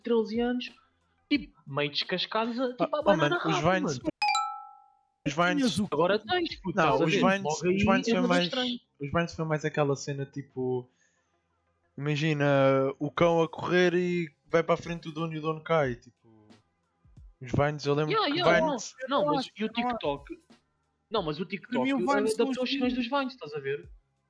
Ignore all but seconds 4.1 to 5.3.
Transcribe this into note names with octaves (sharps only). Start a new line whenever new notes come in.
G#5
G5
E6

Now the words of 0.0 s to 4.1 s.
13 anos tipo, meio descascados, a- tipo, Ah, a oh, banana mano, os Vines, mano.